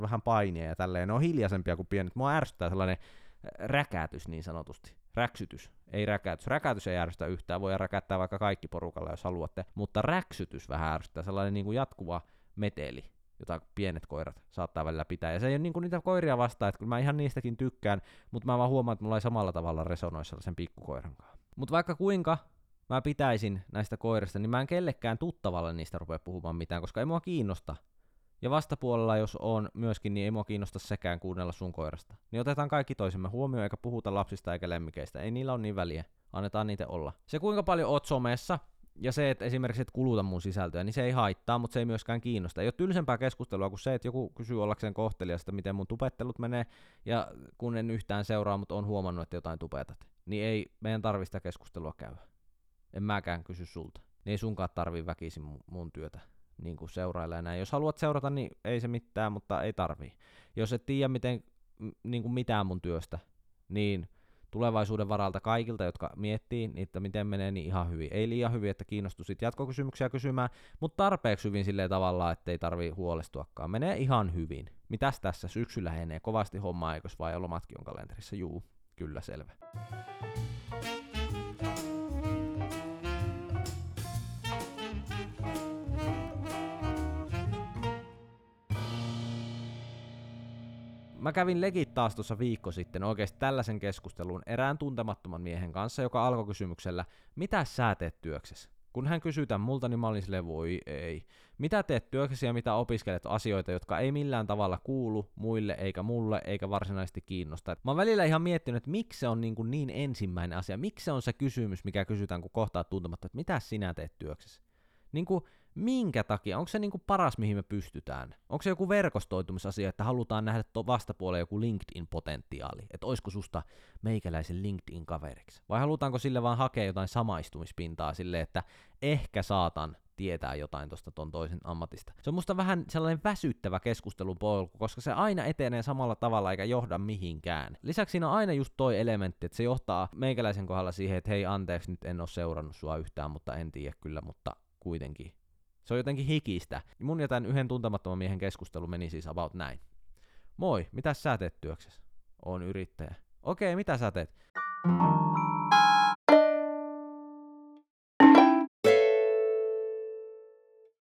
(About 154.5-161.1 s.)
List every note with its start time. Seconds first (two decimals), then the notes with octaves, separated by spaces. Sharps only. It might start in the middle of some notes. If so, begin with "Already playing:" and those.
154.55 D6 F#6 A#6
154.84 F2 F3
155.00 D#3 G3 D4 A5 A#5 C#6
155.34 B5 E6 D7
155.72 G#5 C6 E6 F6
156.29 D4 D#5
158.20 C#4 D#4
158.35 E4 G5
158.84 A4 B4 C#5 E5 F5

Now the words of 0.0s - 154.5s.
vähän painia ja tälleen. Ne on hiljaisempia kuin pienet. Mua ärsyttää sellainen räkätys niin sanotusti. Räksytys, ei räkätys. Räkätys ei ärsytä yhtään, voi räkättää vaikka kaikki porukalla, jos haluatte, mutta räksytys vähän ärsyttää, sellainen niin kuin jatkuva meteli, jota pienet koirat saattaa välillä pitää. Ja se ei ole niin kuin niitä koiria vastaan, että kyllä mä ihan niistäkin tykkään, mutta mä vaan huomaan, että mulla ei samalla tavalla resonoi sellaisen pikkukoiran kanssa. Mutta vaikka kuinka mä pitäisin näistä koirista, niin mä en kellekään tuttavalle niistä rupea puhumaan mitään, koska ei mua kiinnosta. Ja vastapuolella, jos on myöskin, niin ei mua kiinnosta sekään kuunnella sun koirasta. Niin otetaan kaikki toisemme huomioon, eikä puhuta lapsista eikä lemmikeistä. Ei niillä ole niin väliä. Annetaan niitä olla. Se kuinka paljon oot somessa, ja se, että esimerkiksi et kuluta mun sisältöä, niin se ei haittaa, mutta se ei myöskään kiinnosta. Ei ole tylsempää keskustelua kuin se, että joku kysyy ollakseen kohteliasta, miten mun tupettelut menee, ja kun en yhtään seuraa, mutta on huomannut, että jotain tupetat, niin ei meidän tarvista keskustelua käydä. En mäkään kysy sulta. Niin ei sunkaan tarvii väkisin mun, mun työtä niin kuin seurailla näin. Jos haluat seurata, niin ei se mitään, mutta ei tarvii. Jos et tiedä miten, niin kuin mitään mun työstä, niin tulevaisuuden varalta kaikilta, jotka miettii, niin että miten menee, niin ihan hyvin. Ei liian hyvin, että kiinnostusit jatkokysymyksiä kysymään, mutta tarpeeksi hyvin silleen tavalla, että ei tarvii huolestuakaan. Menee ihan hyvin. Mitäs tässä syksyllä henee? Kovasti hommaa, eikös vai lomatkin on kalenterissa? Juu, kyllä selvä. Mä kävin legit taas tuossa viikko sitten oikeasti tällaisen keskustelun erään tuntemattoman miehen kanssa, joka alkoi kysymyksellä, mitä sä teet työksessä? Kun hän kysyi tämän multa, niin mä olin silleen, voi ei. Mitä teet työksesi ja mitä opiskelet asioita, jotka ei millään tavalla kuulu muille eikä mulle eikä varsinaisesti kiinnosta. Mä oon välillä ihan miettinyt, että miksi se on niin, kuin niin ensimmäinen asia, miksi se on se kysymys, mikä kysytään, kun kohtaat tuntematta, että mitä sinä teet työksesi. Niin kuin, minkä takia? Onko se niin kuin paras, mihin me pystytään? Onko se joku verkostoitumisasia, että halutaan nähdä vastapuolella joku LinkedIn-potentiaali? Että olisiko susta meikäläisen LinkedIn-kaveriksi? Vai halutaanko sille vaan hakea jotain samaistumispintaa sille, että ehkä saatan tietää jotain tuosta ton toisen ammatista. Se on musta vähän sellainen väsyttävä keskustelun polku, koska se aina etenee samalla tavalla eikä johda mihinkään. Lisäksi siinä on aina just toi elementti, että se johtaa meikäläisen kohdalla siihen, että hei anteeksi, nyt en ole seurannut sua yhtään, mutta en tiedä kyllä, mutta kuitenkin. Se on jotenkin hikistä. Mun ja tämän yhden tuntemattoman miehen keskustelu meni siis about näin. Moi, mitä sä teet työksessä? On yrittäjä. Okei, mitä sä teet?